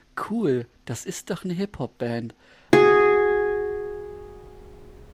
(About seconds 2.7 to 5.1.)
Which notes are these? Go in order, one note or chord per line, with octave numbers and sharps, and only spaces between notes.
F#4 G#4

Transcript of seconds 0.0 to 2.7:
cool, das ist doch eine Hip-Hop-Band.